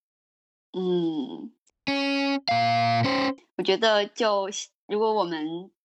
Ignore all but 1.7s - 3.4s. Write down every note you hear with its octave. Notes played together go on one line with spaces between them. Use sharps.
C#4
A#2 F5
C#4 C5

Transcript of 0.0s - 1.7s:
嗯，